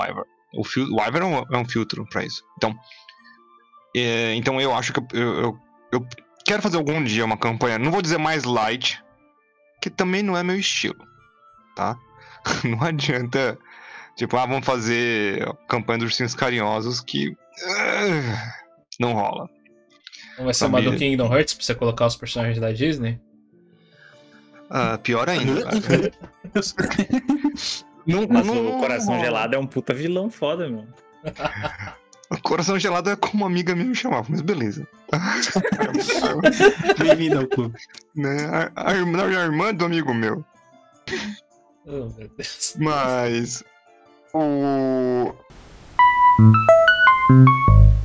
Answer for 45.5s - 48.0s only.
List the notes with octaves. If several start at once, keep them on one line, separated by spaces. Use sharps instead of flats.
B5
A2
E6
E5
F#6
C6
C3
C#6
G#1